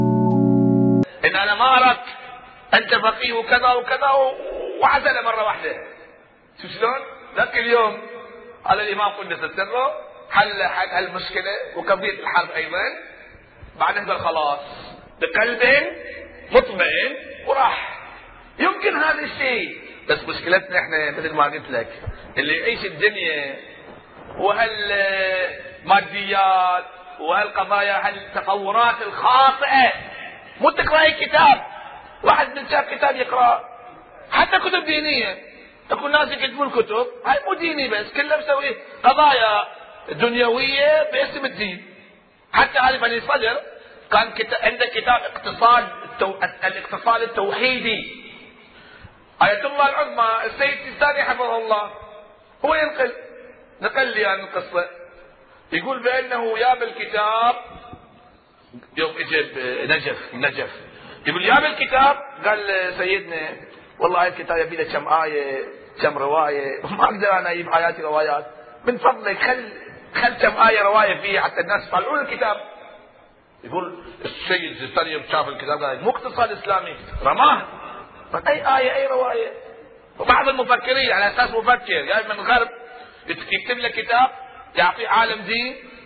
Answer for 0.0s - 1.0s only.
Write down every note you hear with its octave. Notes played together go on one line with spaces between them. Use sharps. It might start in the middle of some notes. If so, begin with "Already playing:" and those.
Already playing: B2 F#3 A3 D4
C#4